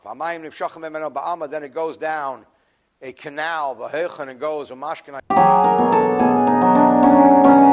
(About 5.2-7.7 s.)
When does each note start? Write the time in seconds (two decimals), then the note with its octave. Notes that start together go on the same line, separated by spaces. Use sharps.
5.30 G4
5.36 F#3 G#4
5.64 A#4
5.78 B2
5.92 A4
6.19 B2 G#4
6.47 D#4
6.62 F#3
6.75 D4
7.03 F#3 C#4
7.44 B2 C#4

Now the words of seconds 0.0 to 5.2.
Then it goes down a canal, and goes